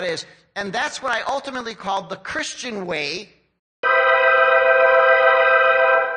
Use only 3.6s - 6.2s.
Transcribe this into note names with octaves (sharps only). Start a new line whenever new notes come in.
B4 C5 E5 G5 B5 D#6